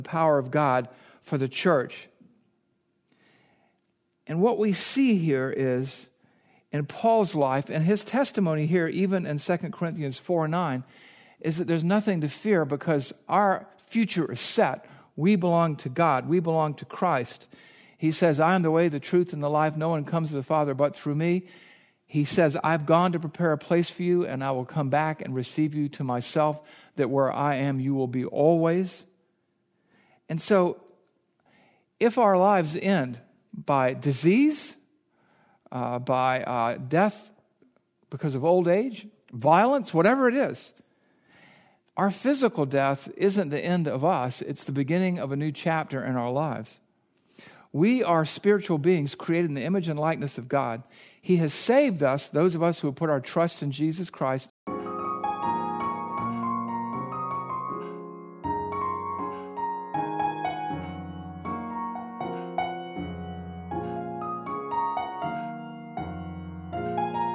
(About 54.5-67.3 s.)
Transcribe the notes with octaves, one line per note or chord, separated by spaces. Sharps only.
G#2 F#3 C4 F4 G#4 C#6
D#6
D#6
C#6
G#5
G#2 F3 A#3 A#5
C#6
A#2 F#3 A#3 C#6
C6
A#5
C3 F#3 C4 C#6
D#6
C#6
C6
F3 G#3 C#4 F#4
F#2 C#3 G#3 D#4 A#5
C#6
C6
F#3 C#4 G#4 C6
A#5
D#3 G#3 D#4 G#5
G#5
F#5
F2 D#3 F#3 C#4
F#3 A#3 D#4 C#6
A#5
F#5
F3 C4 F#4 A#4 F#5
F#5
F2 C#3 F#3
A#2 F3 G#3 C#4 F4 G#5
F5
D#6
C#3 G#3 C#4 G#4 C#6
A#5
F#5
D#3 F#3 A#3 F5
F2 D#3 F#3 F#5
A#2 F3 G#3 F5
G#5
A#5